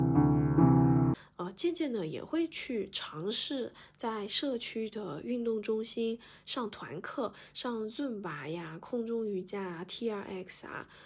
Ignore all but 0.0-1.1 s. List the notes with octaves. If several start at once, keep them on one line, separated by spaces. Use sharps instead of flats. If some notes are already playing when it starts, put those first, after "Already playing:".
Already playing: D2 C3 E3
D2
C3 E3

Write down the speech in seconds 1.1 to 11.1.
呃，渐渐的也会去尝试在社区的运动中心上团课，上 Zumba 呀、空中瑜伽啊、TRX 啊。